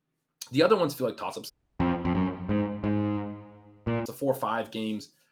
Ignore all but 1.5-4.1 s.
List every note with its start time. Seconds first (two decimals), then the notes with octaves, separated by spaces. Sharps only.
1.80 F2
2.05 F2
2.15 F#2
2.49 G#2
2.84 G#2
3.87 A#2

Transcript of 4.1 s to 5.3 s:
The four five games